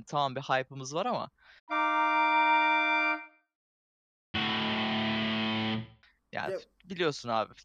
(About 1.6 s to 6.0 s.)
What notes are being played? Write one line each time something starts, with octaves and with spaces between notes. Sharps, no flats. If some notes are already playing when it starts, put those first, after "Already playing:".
D#4 F5 A#5 D6
A2 F#4